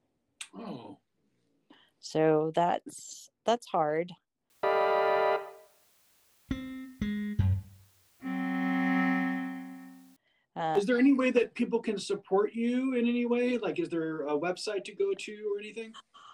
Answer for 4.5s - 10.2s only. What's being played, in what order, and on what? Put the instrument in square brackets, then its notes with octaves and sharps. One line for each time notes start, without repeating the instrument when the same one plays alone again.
[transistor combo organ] G4 A4 D5 D#5 F5 B5
[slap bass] C4
G#3
F#2
[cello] F#3 C4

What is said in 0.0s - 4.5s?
Oh, So that's that's hard.